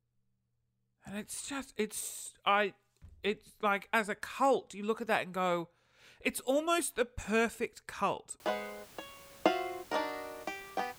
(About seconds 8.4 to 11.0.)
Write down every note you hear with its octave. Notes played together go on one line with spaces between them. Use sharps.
G#3 B4 C5 F#5
C#5
F4 F#4 C5 E5 F5
D4 D#4 F#4 A#4
G4
B3 G4 G5